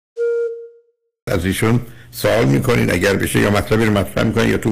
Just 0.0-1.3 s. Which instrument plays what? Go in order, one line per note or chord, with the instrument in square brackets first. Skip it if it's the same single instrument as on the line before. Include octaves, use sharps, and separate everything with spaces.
[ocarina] A#4